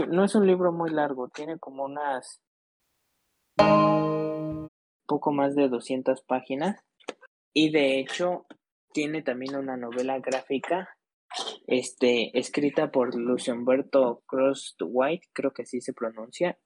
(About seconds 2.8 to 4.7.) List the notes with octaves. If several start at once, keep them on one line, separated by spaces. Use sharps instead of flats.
D#3 G#3 A#4 D#5